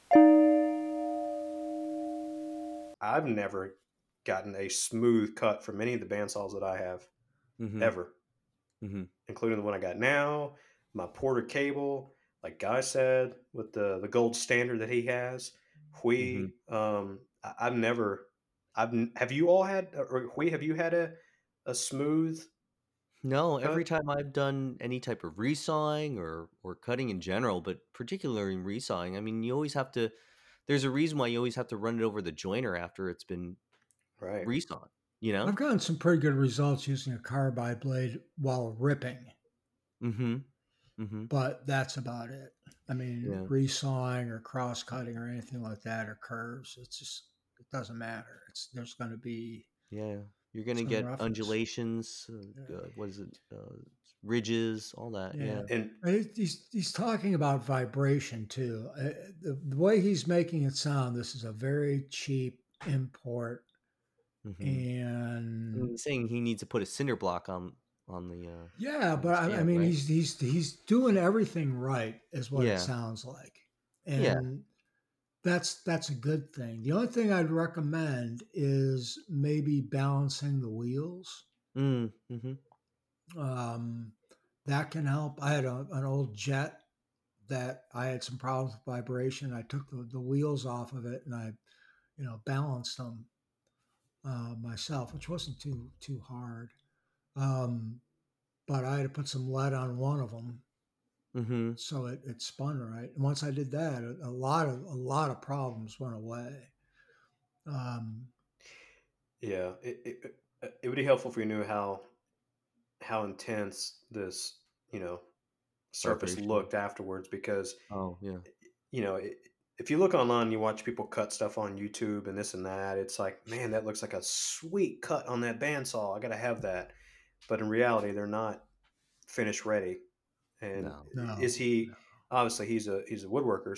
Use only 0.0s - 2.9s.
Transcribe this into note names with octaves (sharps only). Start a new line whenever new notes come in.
D#4 D5 F5